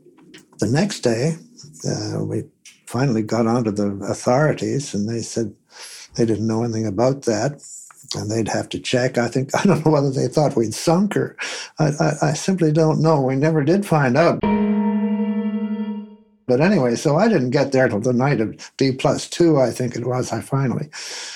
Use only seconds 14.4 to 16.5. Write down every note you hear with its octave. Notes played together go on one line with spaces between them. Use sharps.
G#3 A3 A#4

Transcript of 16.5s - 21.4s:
But anyway, so I didn't get there till the night of D plus two, I think it was. I finally